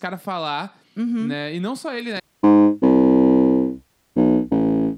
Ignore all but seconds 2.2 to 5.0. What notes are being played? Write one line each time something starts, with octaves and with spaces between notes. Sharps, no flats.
G#2
C2
B1
A1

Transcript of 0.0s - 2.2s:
cara falar, Uhum. né? E não só ele, né?